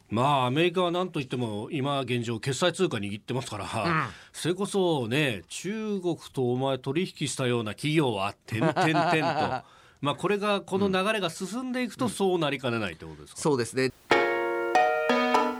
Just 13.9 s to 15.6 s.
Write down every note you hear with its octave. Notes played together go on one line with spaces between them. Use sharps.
C#3 A#3 C#4 F4 A#4 C#5
A#4 D#5 F#5
B3 C#5
D3 B5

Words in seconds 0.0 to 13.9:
まあアメリカは何といっても今現状決済通貨握ってますから、うん、それこそね中国とお前取引したような企業は点々点と。まあ、これが、この流れが進んでいくと、そうなりかねないということですか、そうですね。